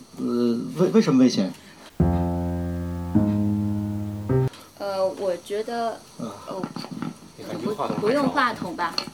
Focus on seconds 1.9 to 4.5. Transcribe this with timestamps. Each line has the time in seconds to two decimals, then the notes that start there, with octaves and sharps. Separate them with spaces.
2.00 F2
3.15 G#2
4.29 C3